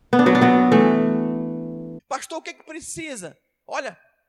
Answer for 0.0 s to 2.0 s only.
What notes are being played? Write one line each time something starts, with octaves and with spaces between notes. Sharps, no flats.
B3
D4
F#3 B3
D4
F#3 B3
E3 A3